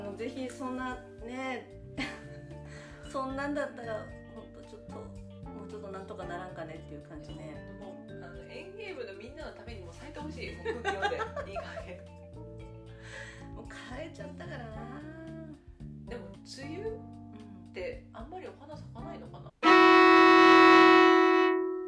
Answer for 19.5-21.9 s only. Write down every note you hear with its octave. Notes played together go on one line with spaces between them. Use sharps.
E4 F#4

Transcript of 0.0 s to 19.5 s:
もうぜひそんなねそんなんだったら本当ちょっともうちょっとなんとかならんかねっていう感じね。もうあのエンゲームのみんなのためにも咲いてほしいもう空気読んで。いい加減もう帰っちゃったからな。でも梅雨っうんてあんまりお花咲かないのかな？